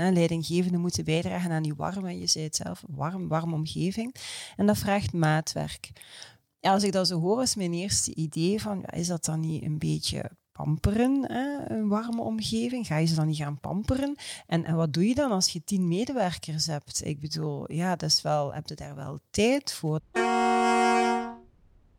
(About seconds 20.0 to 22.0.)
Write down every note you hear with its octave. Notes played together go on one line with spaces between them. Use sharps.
A#3 F#4